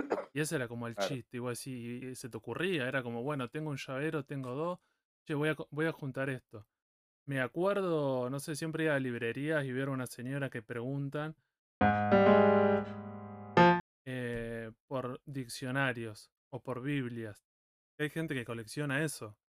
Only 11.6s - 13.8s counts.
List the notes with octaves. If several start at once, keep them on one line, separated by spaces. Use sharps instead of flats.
G#2
G3
G#3
F3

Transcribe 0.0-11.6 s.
Y ese era como el chiste. Vos decís, se te ocurría, era como, bueno, tengo un llavero, tengo dos, che, voy a, voy a juntar esto. Me acuerdo, no sé, siempre iba a librerías y ver a una señora que preguntan